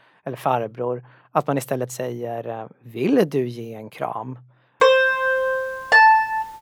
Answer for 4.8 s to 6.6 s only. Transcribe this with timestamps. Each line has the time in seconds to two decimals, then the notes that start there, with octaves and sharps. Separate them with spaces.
4.81 C5
5.92 A5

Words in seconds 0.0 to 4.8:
eller farbror. Att man istället säger Vill du ge en kram?